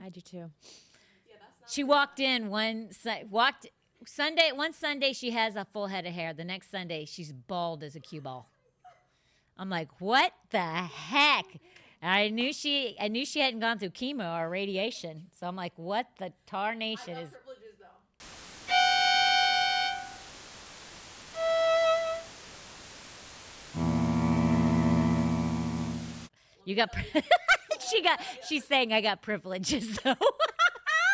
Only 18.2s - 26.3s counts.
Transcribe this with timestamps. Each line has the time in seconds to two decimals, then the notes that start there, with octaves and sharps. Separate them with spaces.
18.69 F#5 G5
21.37 E5
23.76 E2 A#2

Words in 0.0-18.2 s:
I do too. Yeah, that's. She walked in one, walked Sunday, one Sunday she has a full head of hair. The next Sunday she's bald as a cue ball. I'm like, what the heck? And I knew she, I knew she hadn't gone through chemo or radiation. So I'm like, what the tarnation is privileges though.